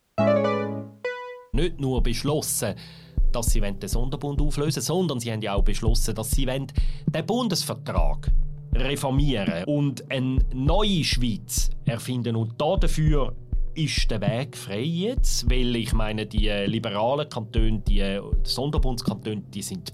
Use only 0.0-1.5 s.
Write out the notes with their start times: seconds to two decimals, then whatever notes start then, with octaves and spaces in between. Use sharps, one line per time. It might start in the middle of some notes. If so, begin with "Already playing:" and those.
0.18 A2 G#3 C#4 E5
0.27 D5
0.36 C#5
0.44 B4 D5
1.04 B4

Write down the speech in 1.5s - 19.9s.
nicht nur beschlossen, dass sie den Sonderbund auflösen wollen, sondern sie haben ja auch beschlossen, dass sie den Bundesvertrag reformieren und eine neue Schweiz erfinden. Und dafür ist der Weg frei jetzt, weil ich meine, die liberalen Kantone, die Sonderbundskantone, die sind